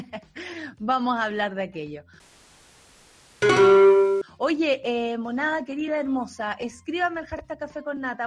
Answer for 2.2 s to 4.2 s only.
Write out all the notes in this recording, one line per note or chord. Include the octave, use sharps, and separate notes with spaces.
G#3
F#4
G3